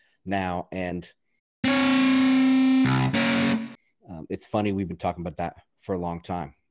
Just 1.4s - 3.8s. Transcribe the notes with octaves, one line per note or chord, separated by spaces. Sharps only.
C4 C#5
C2
A#3 C#4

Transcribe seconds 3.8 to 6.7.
um, it's funny we've been talking about that for a long time.